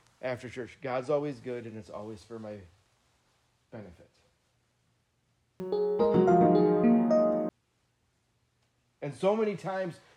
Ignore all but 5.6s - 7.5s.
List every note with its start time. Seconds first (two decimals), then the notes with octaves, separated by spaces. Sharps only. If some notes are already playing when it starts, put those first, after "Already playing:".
Already playing: F#3
5.72 G#4
5.99 G#3 A#4
6.14 F#3
6.27 F3 F5
6.41 D#3
6.55 G#4
6.84 A#3
7.11 D#5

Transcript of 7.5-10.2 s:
And so many times